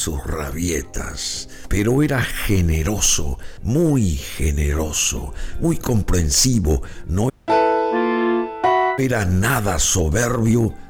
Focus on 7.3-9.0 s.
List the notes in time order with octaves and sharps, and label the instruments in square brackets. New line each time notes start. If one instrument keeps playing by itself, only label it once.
[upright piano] E4 A4 B4
[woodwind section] A#3 F4
[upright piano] F#4 [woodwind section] E5 B5